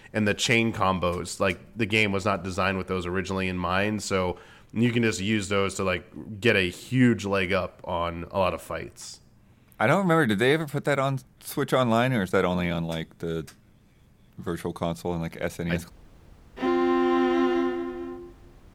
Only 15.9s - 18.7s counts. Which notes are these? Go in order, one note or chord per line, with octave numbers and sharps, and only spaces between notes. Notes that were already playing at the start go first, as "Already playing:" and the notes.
C4 F4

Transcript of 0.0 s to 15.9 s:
and the chain combos, like the game was not designed with those originally in mind. So you can just use those to like get a huge leg up on a lot of fights. I don't remember. Did they ever put that on Switch Online, or is that only on like the Virtual Console and like SNES I Classic?